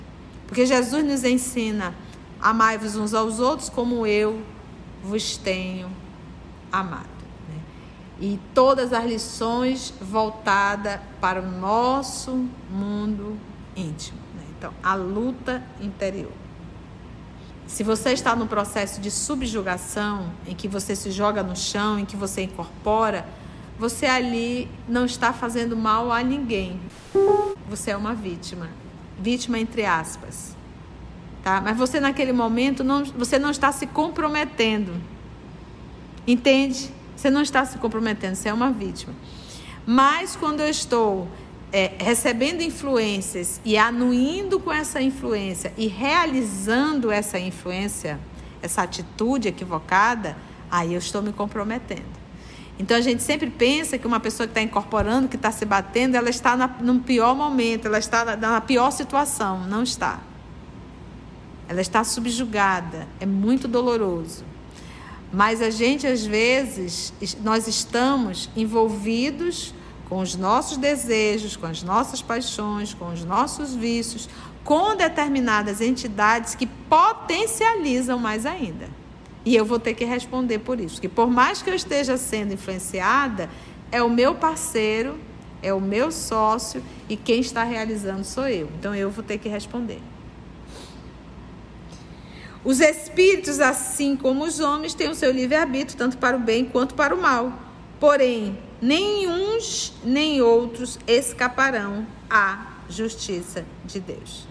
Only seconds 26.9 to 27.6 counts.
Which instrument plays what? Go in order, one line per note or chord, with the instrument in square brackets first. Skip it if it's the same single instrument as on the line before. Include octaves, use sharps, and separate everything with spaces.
[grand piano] G4
G#4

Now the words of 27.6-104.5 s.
Você é uma vítima. Vítima entre aspas. Tá? Mas você naquele momento não, você não está se comprometendo. Entende? Você não está se comprometendo, você é uma vítima. Mas quando eu estou é, recebendo influências e anuindo com essa influência e realizando essa influência, essa atitude equivocada, aí eu estou me comprometendo. Então a gente sempre pensa que uma pessoa que está incorporando, que está se batendo, ela está na, no pior momento, ela está na, na pior situação. Não está. Ela está subjugada. É muito doloroso. Mas a gente, às vezes, nós estamos envolvidos com os nossos desejos, com as nossas paixões, com os nossos vícios, com determinadas entidades que potencializam mais ainda. E eu vou ter que responder por isso. Que por mais que eu esteja sendo influenciada, é o meu parceiro, é o meu sócio e quem está realizando sou eu. Então eu vou ter que responder. Os espíritos, assim como os homens, têm o seu livre-arbítrio, tanto para o bem quanto para o mal. Porém, nem uns nem outros escaparão à justiça de Deus.